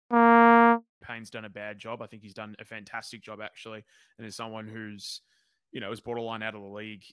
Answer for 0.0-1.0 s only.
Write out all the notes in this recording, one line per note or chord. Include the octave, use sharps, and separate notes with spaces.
A#3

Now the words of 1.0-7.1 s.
Payne's done a bad job. I think he's done a fantastic job actually, and is someone who's, you know, is borderline out of the league